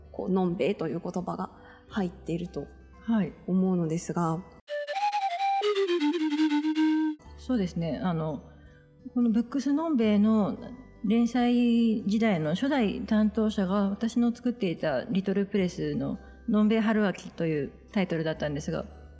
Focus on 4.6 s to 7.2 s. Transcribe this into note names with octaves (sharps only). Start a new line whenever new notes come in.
D5
D5
G5
G#5
G#5
G5
F5
G5
G#4
G4
F4
D4
F4
D#4
D4
D#4
D4
D#4
D#4